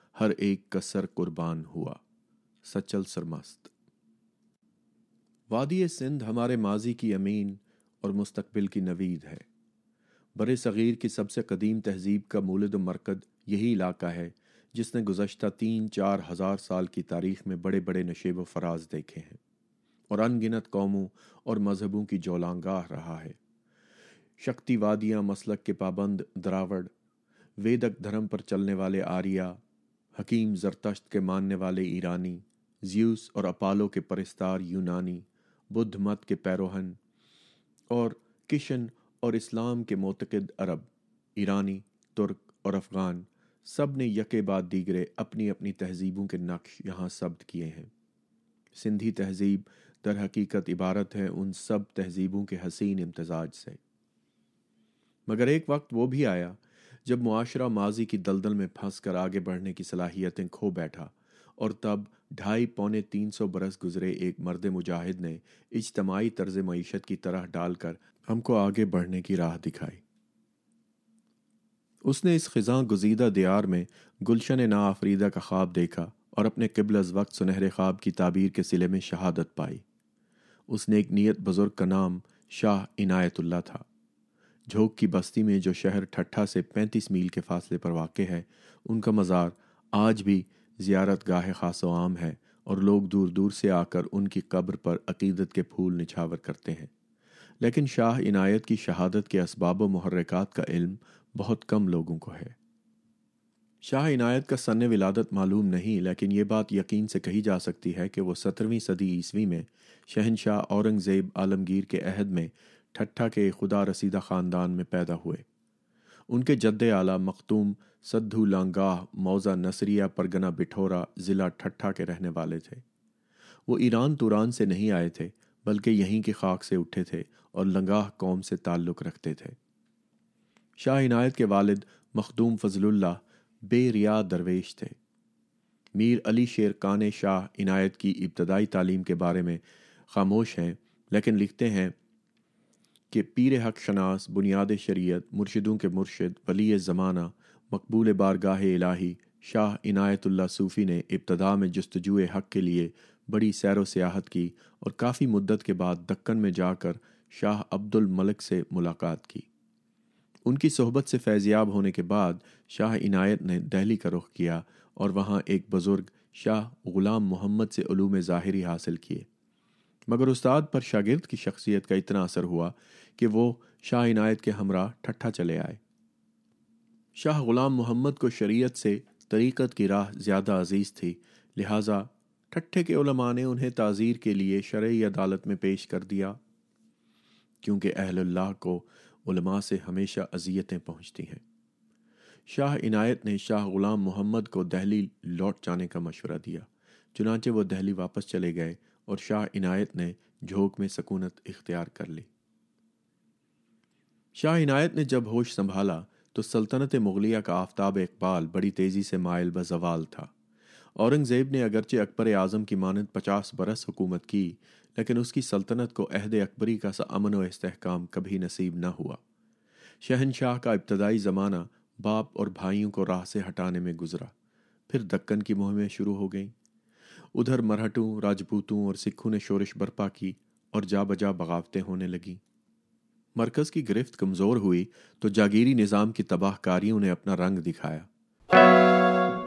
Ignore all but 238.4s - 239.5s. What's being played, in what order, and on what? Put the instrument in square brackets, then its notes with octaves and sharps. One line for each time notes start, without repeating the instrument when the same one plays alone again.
[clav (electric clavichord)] F#3 B3 E5 [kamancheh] C#5 F5